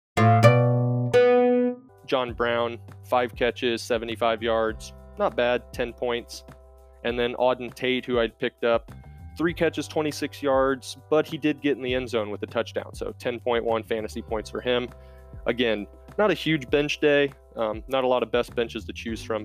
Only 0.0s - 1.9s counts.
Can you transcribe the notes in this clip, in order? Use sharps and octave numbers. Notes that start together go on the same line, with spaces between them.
A2 F4
B2 D5
B3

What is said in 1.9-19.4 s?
John Brown, five catches, 75 yards, not bad, 10 points. And then Auden Tate, who I'd picked up, three catches, 26 yards, but he did get in the end zone with a touchdown. So 10.1 fantasy points for him. Again, not a huge bench day, um, not a lot of best benches to choose from,